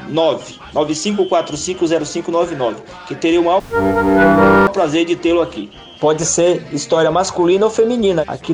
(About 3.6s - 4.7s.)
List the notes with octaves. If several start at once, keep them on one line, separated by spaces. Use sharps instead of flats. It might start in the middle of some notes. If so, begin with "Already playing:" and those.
G2 A#4
G2 A#4
E3 B4
G3 A#4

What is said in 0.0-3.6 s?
9 95450599, que teria o maior